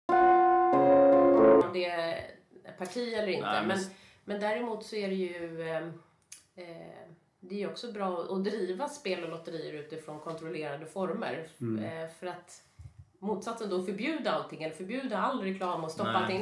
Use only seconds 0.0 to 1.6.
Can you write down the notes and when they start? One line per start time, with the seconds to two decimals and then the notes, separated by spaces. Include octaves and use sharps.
0.09 F4 F#5
0.72 C#3 C5 D#5
1.12 F4
1.34 A2 A#4 C#6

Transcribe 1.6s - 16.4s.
om det är parti eller inte. Nej, men- men, men däremot så är det ju eh, eh, det är också bra att driva spel och lotterier utifrån kontrollerade former. Mm. Eh, för att motsatsen då förbjuda allting eller förbjuda all reklam och stoppa Nej, allting.